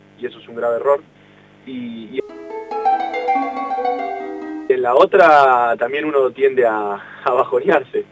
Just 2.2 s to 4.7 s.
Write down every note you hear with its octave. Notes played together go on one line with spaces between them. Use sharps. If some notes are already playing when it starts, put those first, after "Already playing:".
Already playing: G#4
E4
A4
A4 G#5
G5
E4
F#5
B4 F5
G5
C#4
F5
C#4 F#5
G5
B4
F#5
G4 F5
D#4
D#4